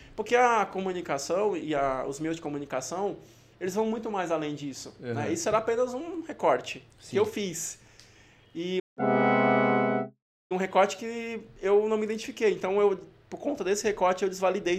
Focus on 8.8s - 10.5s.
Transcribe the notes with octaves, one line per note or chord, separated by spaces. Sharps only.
C3 G#3 B3 G4 E5 F#5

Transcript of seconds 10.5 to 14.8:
um recorte que eu não me identifiquei. Então, eu, por conta desse recorte, eu desvalidei